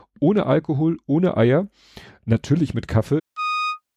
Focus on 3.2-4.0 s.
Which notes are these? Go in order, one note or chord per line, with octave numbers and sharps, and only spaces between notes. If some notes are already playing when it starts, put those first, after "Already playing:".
D#6